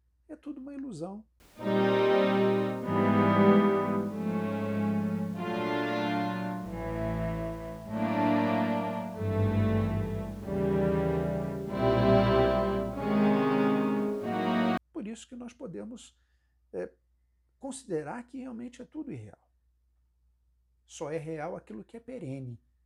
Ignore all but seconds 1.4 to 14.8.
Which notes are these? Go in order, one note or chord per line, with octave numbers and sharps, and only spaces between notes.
A#2 G3 C4 D#4
G#2 E3 G3 B3
G#2 F3 A3 C#4
A#2 F#3 A3 D4 F4
A1 A2 E3
A2 F#3 A#3 D4
G#1 G2 E3 A3
D#2 C#3 E3 G3
B1 A#2 G3 C4 E4
C3 D#3 G#3 C#4
A2 F#3 A#3 D#4 F#4